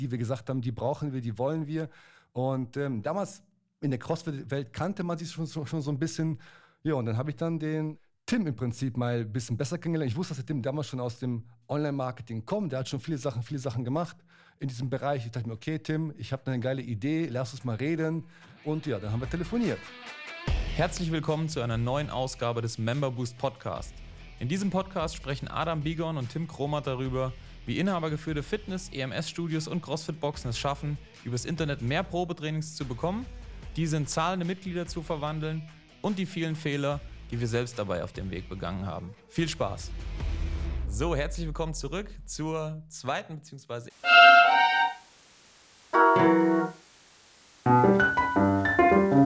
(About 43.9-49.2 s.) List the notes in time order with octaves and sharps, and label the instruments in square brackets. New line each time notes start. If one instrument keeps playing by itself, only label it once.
[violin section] F5 E6 G6
F#5 G5 A#5
[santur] E4 F#4 A#4
[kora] E3 F#3
[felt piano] B2
G3
F#6
B5
G2
A6
F4
G3
C#3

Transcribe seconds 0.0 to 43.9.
die wir gesagt haben, die brauchen wir, die wollen wir. Und ähm, damals in der CrossFit-Welt kannte man sich schon, schon so ein bisschen. Ja, und dann habe ich dann den Tim im Prinzip mal ein bisschen besser kennengelernt. Ich wusste, dass der Tim damals schon aus dem Online-Marketing kommt. Der hat schon viele Sachen, viele Sachen gemacht in diesem Bereich. Ich dachte mir, okay, Tim, ich habe eine geile Idee, lass uns mal reden. Und ja, dann haben wir telefoniert. Herzlich willkommen zu einer neuen Ausgabe des Member Boost Podcast. In diesem Podcast sprechen Adam Bigon und Tim Kromat darüber, wie inhabergeführte Fitness-, EMS-Studios und CrossFit-Boxen es schaffen, übers Internet mehr Probetrainings zu bekommen, diese in zahlende Mitglieder zu verwandeln und die vielen Fehler, die wir selbst dabei auf dem Weg begangen haben. Viel Spaß! So, herzlich willkommen zurück zur zweiten bzw.